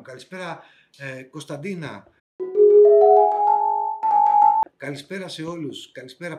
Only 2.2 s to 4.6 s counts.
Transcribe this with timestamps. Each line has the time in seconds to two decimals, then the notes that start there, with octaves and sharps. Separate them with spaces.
2.40 F#4
2.55 G#4
2.70 G#4
2.85 E5
3.01 F#5
3.17 G#5
3.32 G#5
3.47 A5
4.03 A5
4.11 G#5
4.27 G#5
4.42 A5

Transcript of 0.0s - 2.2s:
καλησπέρα ε, Κωνσταντίνα,